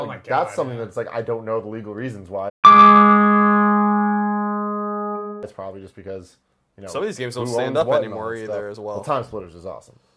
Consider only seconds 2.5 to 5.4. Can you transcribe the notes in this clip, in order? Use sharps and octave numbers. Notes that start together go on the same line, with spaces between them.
G#3 D6